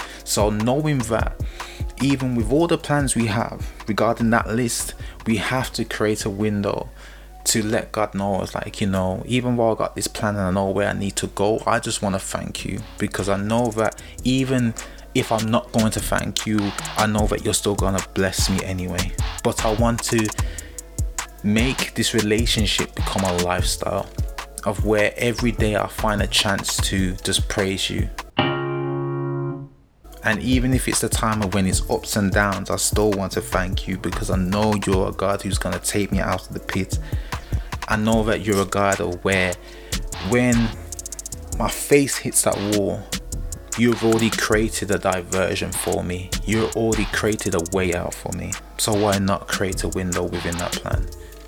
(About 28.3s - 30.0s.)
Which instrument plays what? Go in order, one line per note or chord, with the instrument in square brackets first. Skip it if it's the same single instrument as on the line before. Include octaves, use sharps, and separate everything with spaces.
[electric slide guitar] C#3 F4 D#5 G5